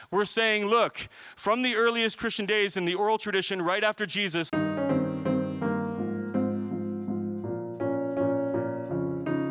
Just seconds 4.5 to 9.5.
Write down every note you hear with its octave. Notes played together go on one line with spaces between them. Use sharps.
G2 D#3 D#4
C#4
G2 D#3 C4
G2 D#3 C4
G2 D#3 A#3
G#2 F3
G#2 F3 C4
G#2 F3
G#2 F3
A#2 F3
A#2 F3 C#4
A#2 F3 C#4
A#2 F3
F2 C#3 F3
C#3 F3 D#4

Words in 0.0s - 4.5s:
We're saying, look, from the earliest Christian days in the oral tradition, right after Jesus,